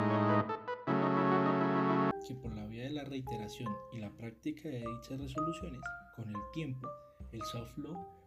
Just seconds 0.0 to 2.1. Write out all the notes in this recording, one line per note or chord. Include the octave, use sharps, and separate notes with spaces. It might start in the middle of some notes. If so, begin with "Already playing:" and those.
Already playing: A2 G#3 D#4
C#5
B4
A4
B4
C#3 F#3 A3 E4
D#4
E4
F#4
D#4
E4
E4
E4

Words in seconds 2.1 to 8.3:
que por la vía de la reiteración y la práctica de dichas resoluciones, con el tiempo, el soft law